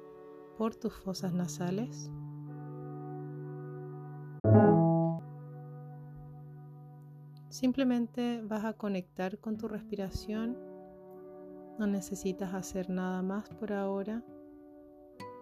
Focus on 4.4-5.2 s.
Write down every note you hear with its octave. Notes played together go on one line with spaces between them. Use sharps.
A2
G#3
E3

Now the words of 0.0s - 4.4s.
por tus fosas nasales.